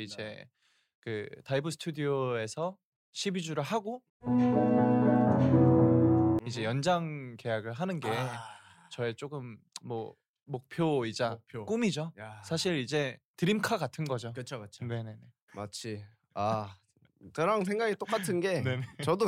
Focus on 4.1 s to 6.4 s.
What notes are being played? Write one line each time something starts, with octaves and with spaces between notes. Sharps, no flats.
B2 B3
A3 D#4
B2
A3 D#4
F#2 C3
E3 B3
F#2 B2
E3 B3